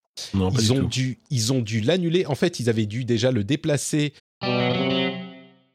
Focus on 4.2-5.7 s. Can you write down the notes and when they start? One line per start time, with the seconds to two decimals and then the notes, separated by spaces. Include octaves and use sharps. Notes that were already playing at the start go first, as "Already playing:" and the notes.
4.43 B2 G3
4.60 F#3
4.70 F3
4.74 C3 F#3
4.91 F#3